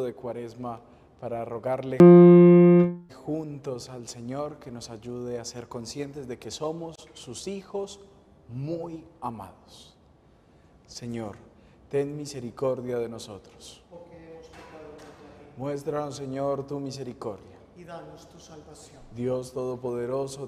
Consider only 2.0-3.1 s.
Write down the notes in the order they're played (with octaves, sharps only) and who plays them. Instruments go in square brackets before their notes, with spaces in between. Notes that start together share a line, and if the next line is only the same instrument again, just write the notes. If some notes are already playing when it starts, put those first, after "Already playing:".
Already playing: [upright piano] F3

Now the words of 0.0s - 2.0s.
de Cuaresma para rogarle